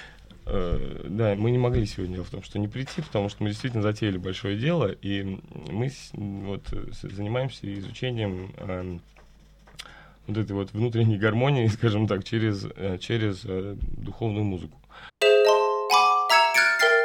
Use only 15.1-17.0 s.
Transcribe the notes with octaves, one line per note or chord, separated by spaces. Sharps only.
G#4 C5 E5 E7
D#5 A5 C6
F#5 G#5 B5 D6
E5 A#5 E6 G#6 C#7 E7
F6 F#6 G#6 A6 C#7 D7
A#4 E5 G5 F6 A6 C7